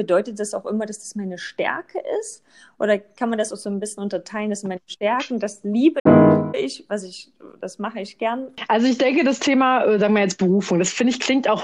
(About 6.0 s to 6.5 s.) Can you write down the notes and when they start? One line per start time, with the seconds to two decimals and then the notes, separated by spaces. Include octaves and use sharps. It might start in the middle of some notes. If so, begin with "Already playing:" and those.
6.05 G2 D#3 G#3 B3 E4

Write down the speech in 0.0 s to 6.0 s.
Bedeutet das auch immer, dass das meine Stärke ist? Oder kann man das auch so ein bisschen unterteilen, das sind meine Stärken, das liebe